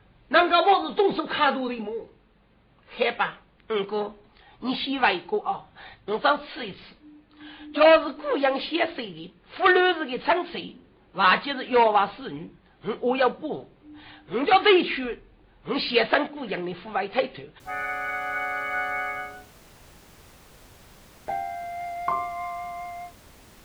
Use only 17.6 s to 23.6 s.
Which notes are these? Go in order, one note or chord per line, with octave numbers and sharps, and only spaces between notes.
C#4 G#4 D5 F#5
F5 G5
C6 D6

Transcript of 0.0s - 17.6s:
难道我是动手卡多的么？好吧，嗯哥，你喜欢一个啊，我少吃一次。要是姑娘写谁的，妇女是个长谁，娃就是要娃侍女，我要补，我叫委屈，我先生姑娘的父外抬头，